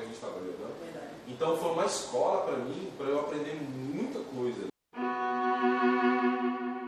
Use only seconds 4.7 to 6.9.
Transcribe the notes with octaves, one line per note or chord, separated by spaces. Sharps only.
B3 F#4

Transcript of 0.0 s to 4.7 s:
gente estava olhando. Então foi uma escola para mim, para eu aprender muita coisa,